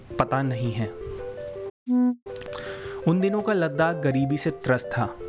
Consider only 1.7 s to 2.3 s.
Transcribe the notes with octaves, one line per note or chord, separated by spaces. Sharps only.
B3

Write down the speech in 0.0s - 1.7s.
पता नहीं है।